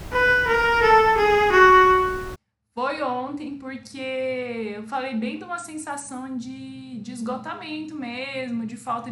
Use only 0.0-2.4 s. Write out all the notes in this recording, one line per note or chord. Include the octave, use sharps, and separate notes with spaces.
B4
A#4
A4
G#4
F#4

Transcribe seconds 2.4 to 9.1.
foi ontem, porque eu falei bem de uma sensação de, de esgotamento mesmo, de falta